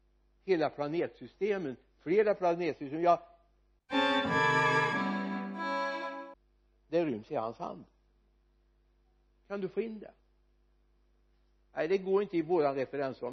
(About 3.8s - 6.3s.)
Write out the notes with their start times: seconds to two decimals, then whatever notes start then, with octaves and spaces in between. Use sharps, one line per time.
3.91 C4 C#4 G#4 C5 G5 A5
4.27 C3 D#3 A4 B5 D6 G#6
4.92 G3 B3 C#4 E4
5.55 C#4 E4